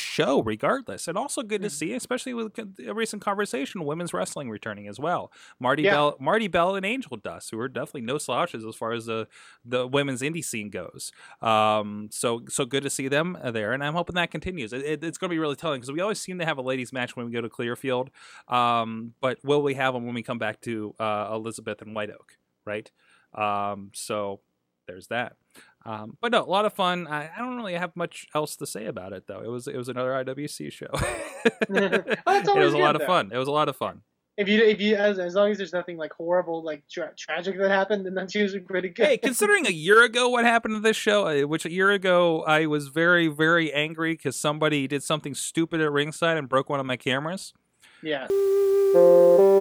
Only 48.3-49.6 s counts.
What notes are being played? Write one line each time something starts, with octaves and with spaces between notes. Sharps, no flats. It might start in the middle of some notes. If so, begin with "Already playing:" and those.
Already playing: G4
F3
G3